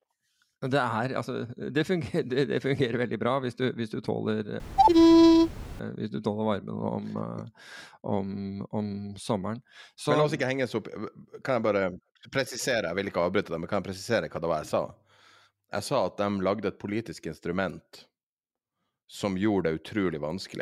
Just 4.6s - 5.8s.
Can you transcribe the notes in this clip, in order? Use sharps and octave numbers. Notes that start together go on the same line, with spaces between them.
G5
A5
F4
E4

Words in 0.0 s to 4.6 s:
det er altså Det fungerer, det fungerer veldig bra hvis du, hvis du, tåler,